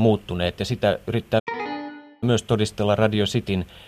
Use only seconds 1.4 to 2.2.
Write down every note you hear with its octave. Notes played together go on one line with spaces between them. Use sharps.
A#4
B3
G#4
D4